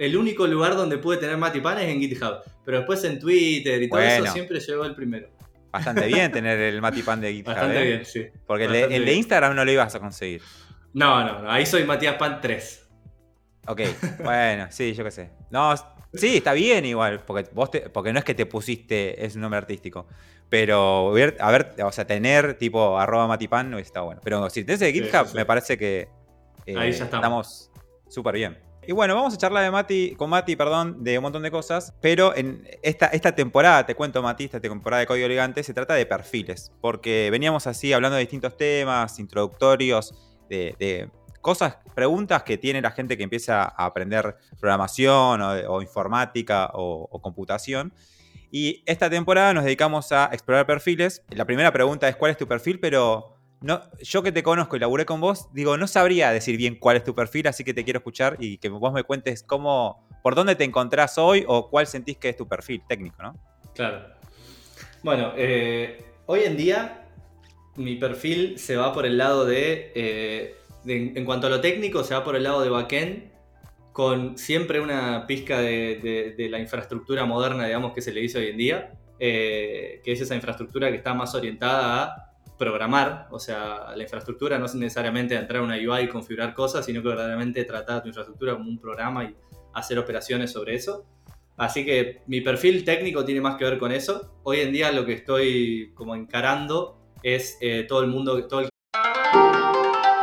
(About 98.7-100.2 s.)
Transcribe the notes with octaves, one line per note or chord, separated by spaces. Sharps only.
A3
A#3
C4
D4
G4 A#4
A#4
C5
A#4
A4
G4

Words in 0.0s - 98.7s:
El único lugar donde pude tener Mati Pan es en GitHub, pero después en Twitter y todo eso siempre llegó el primero. Bastante bien tener el Mati Pan de GitHub. Bastante ¿eh? bien, sí. Porque el, de, Instagram no lo ibas a conseguir. No, no, no, ahí soy Matías Pan 3. Ok, bueno, sí, yo qué sé. No, sí, está bien igual, porque, vos porque no es que te pusiste ese nombre artístico. Pero a ver, o sea, tener tipo arroba matipan no está bueno. Pero si tenés el GitHub, me parece que eh, Ahí ya estamos súper bien. Y bueno, vamos a charlar de Mati, con Mati, perdón, de un montón de cosas. Pero en esta, esta temporada, te cuento, Mati, esta temporada de Código Elegante, se trata de perfiles. Porque veníamos así hablando de distintos temas, introductorios, de, cosas, preguntas que tiene la gente que empieza a aprender programación o, informática o computación. Y esta temporada nos dedicamos a explorar perfiles. La primera pregunta es cuál es tu perfil, pero no, yo que te conozco y laburé con vos, digo, no sabría decir bien cuál es tu perfil, así que te quiero escuchar y que vos me cuentes cómo, por dónde te encontrás hoy o cuál sentís que es tu perfil técnico, ¿no? Claro. Bueno, eh, hoy en día mi perfil se va por el lado de, eh, en cuanto a lo técnico, se va por el lado de backend con siempre una pizca de, la infraestructura moderna, digamos, que se le dice hoy en día, eh, que es esa infraestructura que está más orientada a programar, o sea, la infraestructura no es necesariamente entrar a una UI y configurar cosas, sino que verdaderamente tratar tu infraestructura como un programa y hacer operaciones sobre eso. Así que mi perfil técnico tiene más que ver con eso. Hoy en día lo que estoy como encarando es eh, todo el mundo, todo el